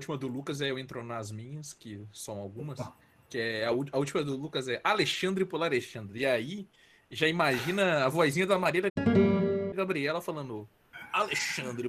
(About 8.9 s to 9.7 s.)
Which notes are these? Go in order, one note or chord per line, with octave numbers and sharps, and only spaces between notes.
C#4
A#3
G3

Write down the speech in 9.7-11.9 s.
Gabriela falando Alexandre